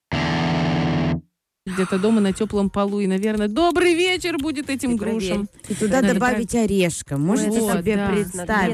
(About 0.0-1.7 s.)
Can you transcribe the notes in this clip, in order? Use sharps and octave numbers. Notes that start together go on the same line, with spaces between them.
E2 D3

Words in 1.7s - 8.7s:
где-то дома на теплом полу. И, наверное, добрый вечер будет этим грушам. И туда Надо добавить орешка. Можете Вот, себе да. представить.